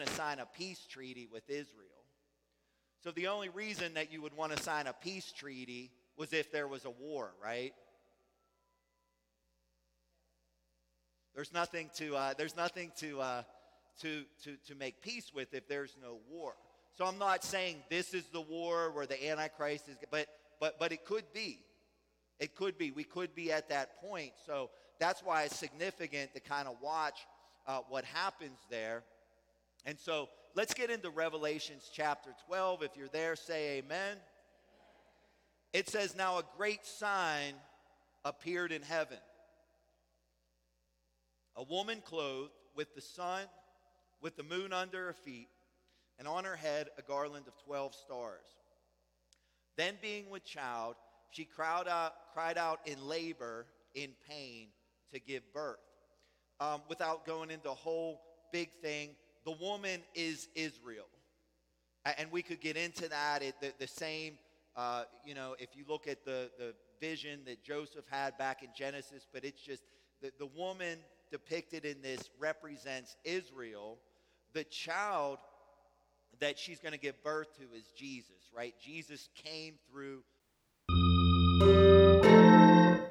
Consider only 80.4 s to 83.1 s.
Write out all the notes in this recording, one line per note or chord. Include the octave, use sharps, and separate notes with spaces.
F2 D#6
G3
F3 A3 D#4 A4 C5 A#6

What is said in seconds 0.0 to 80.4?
to sign a peace treaty with Israel. So the only reason that you would want to sign a peace treaty was if there was a war, right? There's nothing to, uh, there's nothing to, uh, to, to, to make peace with if there's no war. So I'm not saying this is the war where the Antichrist is, but, but, but it could be. It could be. We could be at that point. So that's why it's significant to kind of watch uh, what happens there. And so let's get into Revelations chapter 12. If you're there, say amen. It says, Now a great sign appeared in heaven a woman clothed with the sun, with the moon under her feet, and on her head a garland of 12 stars. Then, being with child, she cried out, cried out in labor, in pain, to give birth. Um, without going into the whole big thing, the woman is Israel. And we could get into that. It, the, the same, uh, you know, if you look at the, the vision that Joseph had back in Genesis, but it's just the, the woman depicted in this represents Israel. The child that she's going to give birth to is Jesus, right? Jesus came through